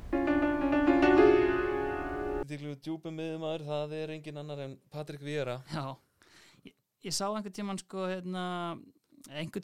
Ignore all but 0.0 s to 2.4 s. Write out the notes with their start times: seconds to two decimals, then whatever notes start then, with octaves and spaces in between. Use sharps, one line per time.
0.13 C#4 F4
0.27 D4
0.42 D4
0.61 C#4
0.72 D4
0.87 C#4 F4
1.02 D4 F#4
1.17 F4 G#4